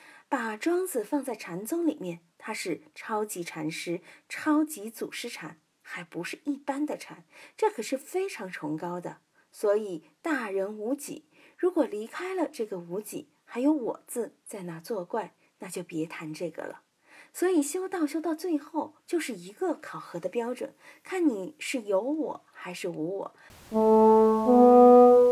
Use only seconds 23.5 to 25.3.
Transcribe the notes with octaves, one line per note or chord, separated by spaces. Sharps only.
A3
B3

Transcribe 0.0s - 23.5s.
把庄子放在禅宗里面，他是超级禅师、超级祖师禅，还不是一般的禅，这可是非常崇高的。所以大人无己，如果离开了这个无己，还有我字在那作怪，那就别谈这个了。所以修道修到最后，就是一个考核的标准，看你是有我还是无我，